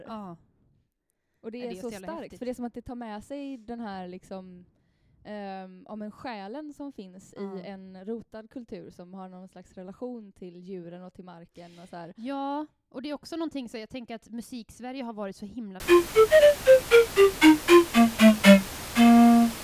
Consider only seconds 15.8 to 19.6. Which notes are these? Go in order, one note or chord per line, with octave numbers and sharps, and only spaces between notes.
F4
A4
D#5
D5
C5
A#4
G4
D#4
F4
A#3
A3
G3
A#3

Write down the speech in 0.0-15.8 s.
Ja. Och det är, det är så så starkt, häftigt. för det är som att det tar med sig den här liksom um, om en själen som finns Ja. i en rotad kultur som har någon slags relation till djuren och till marken och så här. Ja, och det är också någonting så jag tänker att musik-Sverige har varit så himla